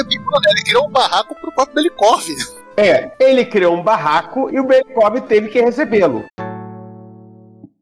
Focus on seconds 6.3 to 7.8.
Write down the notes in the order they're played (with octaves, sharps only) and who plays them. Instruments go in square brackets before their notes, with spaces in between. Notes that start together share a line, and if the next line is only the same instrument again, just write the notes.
[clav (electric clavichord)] A2 F#3 A4 C#5 F#5 A5